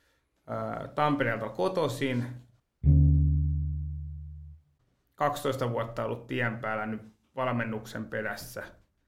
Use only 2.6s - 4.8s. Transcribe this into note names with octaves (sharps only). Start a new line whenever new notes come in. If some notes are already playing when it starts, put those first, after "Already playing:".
D#2 D3 C#4